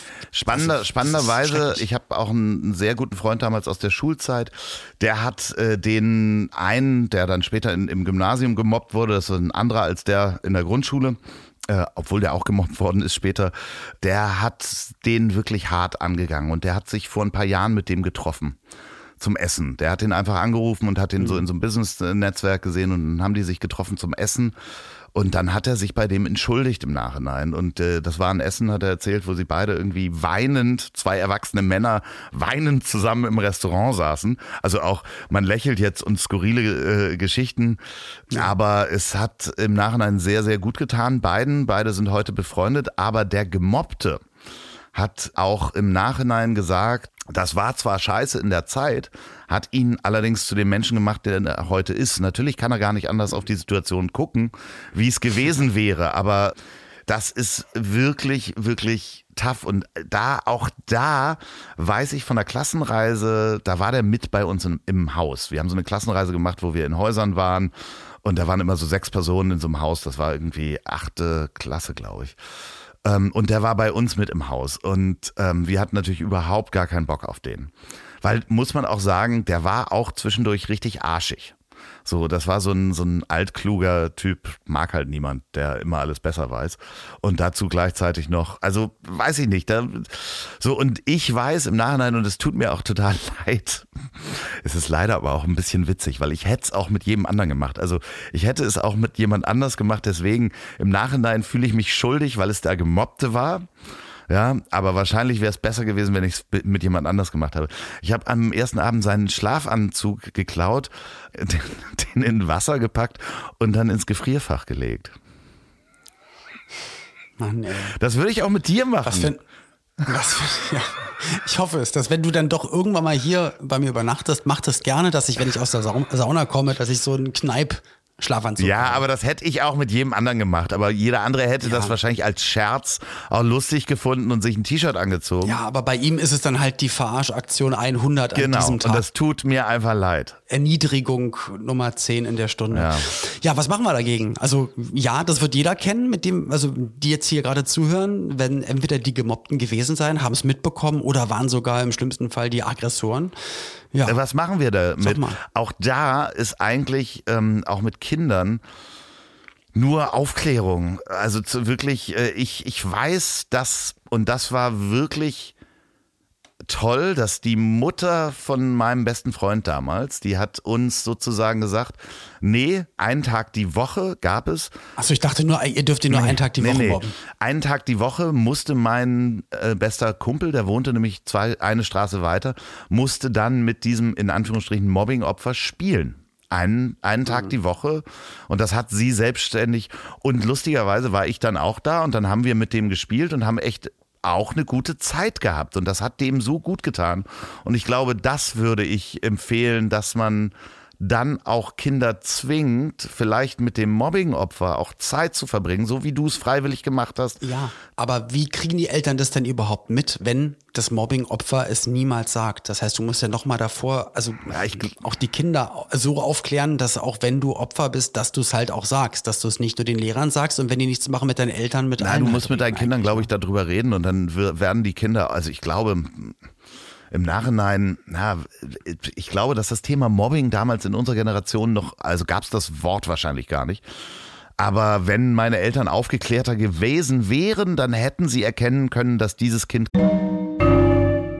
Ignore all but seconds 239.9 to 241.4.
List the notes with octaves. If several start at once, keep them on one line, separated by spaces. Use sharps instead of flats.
F#3 G3 D#4 B4 D#5
G1 E3 C#4 D#4 F4 D5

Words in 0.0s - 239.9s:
Spannender, das spannenderweise, ich habe auch einen, einen sehr guten Freund damals aus der Schulzeit, der hat äh, den einen, der dann später in, im Gymnasium gemobbt wurde, das ist ein anderer als der in der Grundschule, äh, obwohl der auch gemobbt worden ist später, der hat den wirklich hart angegangen und der hat sich vor ein paar Jahren mit dem getroffen zum Essen. Der hat ihn einfach angerufen und hat ihn so in so einem Business-Netzwerk gesehen und dann haben die sich getroffen zum Essen. Und dann hat er sich bei dem entschuldigt im Nachhinein. Und äh, das war ein Essen, hat er erzählt, wo sie beide irgendwie weinend, zwei erwachsene Männer weinend zusammen im Restaurant saßen. Also auch, man lächelt jetzt und skurrile äh, Geschichten, aber es hat im Nachhinein sehr, sehr gut getan. Beiden, beide sind heute befreundet, aber der Gemobbte, hat auch im Nachhinein gesagt, das war zwar scheiße in der Zeit, hat ihn allerdings zu dem Menschen gemacht, der er heute ist. Natürlich kann er gar nicht anders auf die Situation gucken, wie es gewesen wäre, aber das ist wirklich, wirklich tough. Und da, auch da weiß ich von der Klassenreise, da war der mit bei uns im, im Haus. Wir haben so eine Klassenreise gemacht, wo wir in Häusern waren. Und da waren immer so sechs Personen in so einem Haus. Das war irgendwie achte Klasse, glaube ich. Ähm, und der war bei uns mit im Haus. Und ähm, wir hatten natürlich überhaupt gar keinen Bock auf den. Weil, muss man auch sagen, der war auch zwischendurch richtig arschig. So, das war so ein, so ein altkluger Typ, mag halt niemand, der immer alles besser weiß. Und dazu gleichzeitig noch, also weiß ich nicht, da, so und ich weiß im Nachhinein, und es tut mir auch total leid, es ist leider aber auch ein bisschen witzig, weil ich hätte es auch mit jedem anderen gemacht. Also ich hätte es auch mit jemand anders gemacht, deswegen im Nachhinein fühle ich mich schuldig, weil es der Gemobbte war. Ja, aber wahrscheinlich wäre es besser gewesen, wenn ich es mit jemand anders gemacht habe. Ich habe am ersten Abend seinen Schlafanzug geklaut, den, den in Wasser gepackt und dann ins Gefrierfach gelegt. Mann, ey. Das würde ich auch mit dir machen. Was für was für, ja. Ich hoffe es, dass wenn du dann doch irgendwann mal hier bei mir übernachtest, mach das gerne, dass ich, wenn ich aus der Saun- Sauna komme, dass ich so einen Kneip Schlafanzug ja, aber das hätte ich auch mit jedem anderen gemacht. Aber jeder andere hätte das wahrscheinlich als Scherz auch lustig gefunden und sich ein T-Shirt angezogen. Ja, aber bei ihm ist es dann halt die Verarschaktion 100 an genau. diesem Und Tag. das tut mir einfach leid. Erniedrigung Nummer 10 in der Stunde. Ja. Ja. was machen wir dagegen? Also ja, das wird jeder kennen, mit dem, also die jetzt hier gerade zuhören, werden entweder die Gemobbten gewesen sein, haben es mitbekommen oder waren sogar im schlimmsten Fall die Aggressoren. Ja, Äh, Was machen wir damit? Auch da ist eigentlich, ähm, auch mit Kindern, nur Aufklärung. Also zu wirklich, äh, ich, ich weiß, dass, und das war wirklich toll, dass die Mutter von meinem besten Freund damals, die hat uns sozusagen gesagt, nee, einen Tag die Woche gab es. Achso, ich dachte nur, ihr dürft ihn nur einen Tag die Nee, Woche nee. mobben. Einen Tag die Woche musste mein äh, bester Kumpel, der wohnte nämlich zwei, eine Straße weiter, musste dann mit diesem in Anführungsstrichen Mobbing-Opfer spielen. Einen, einen Mhm. Tag die Woche und das hat sie selbstständig und lustigerweise war ich dann auch da und dann haben wir mit dem gespielt und haben echt auch eine gute Zeit gehabt. Und das hat dem so gut getan. Und ich glaube, das würde ich empfehlen, dass man dann auch Kinder zwingt, vielleicht mit dem Mobbing-Opfer auch Zeit zu verbringen, so wie du es freiwillig gemacht hast. Ja, aber wie kriegen die Eltern das denn überhaupt mit, wenn das Mobbing-Opfer es niemals sagt? Das heißt, du musst ja noch mal davor, also Ja, ich auch die Kinder so aufklären, dass auch wenn du Opfer bist, dass du es halt auch sagst, dass du es nicht nur den Lehrern sagst und wenn die nichts machen mit deinen Eltern, mit Nein, du musst mit deinen Kindern, glaube ich, darüber reden und dann werden die Kinder, also ich glaube, im Nachhinein, na, ich glaube, dass das Thema Mobbing damals in unserer Generation noch, also gab es das Wort wahrscheinlich gar nicht. Aber wenn meine Eltern aufgeklärter gewesen wären, dann hätten sie erkennen können, dass dieses Kind